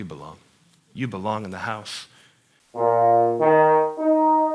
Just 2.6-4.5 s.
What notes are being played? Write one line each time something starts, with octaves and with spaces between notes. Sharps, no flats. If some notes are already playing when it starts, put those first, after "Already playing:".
A#2
D#3
D#4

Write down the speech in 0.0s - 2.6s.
you belong. You belong in the house.